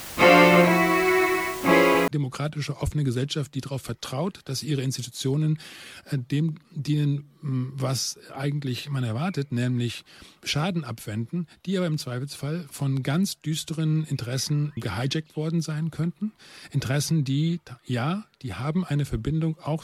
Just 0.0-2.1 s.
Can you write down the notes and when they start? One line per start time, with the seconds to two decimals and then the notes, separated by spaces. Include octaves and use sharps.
0.19 F3 D4 F#4 A4 C5 F5
0.65 E4 F#4
1.64 F3 C#4 E4 G#4 B4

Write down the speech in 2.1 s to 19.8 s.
demokratische, offene Gesellschaft, die darauf vertraut, dass ihre Institutionen äh, dem dienen, was eigentlich man erwartet, nämlich Schaden abwenden, die aber im Zweifelsfall von ganz düsteren Interessen gehijackt worden sein könnten. Interessen, die, ja, die haben eine Verbindung auch